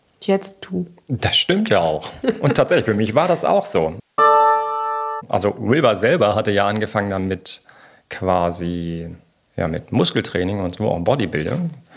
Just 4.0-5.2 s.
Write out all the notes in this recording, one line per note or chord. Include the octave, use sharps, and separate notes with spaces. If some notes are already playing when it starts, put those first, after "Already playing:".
A4 D5 A5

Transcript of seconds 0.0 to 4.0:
Jetzt du. Das stimmt ja auch. Und tatsächlich, für mich war das auch so.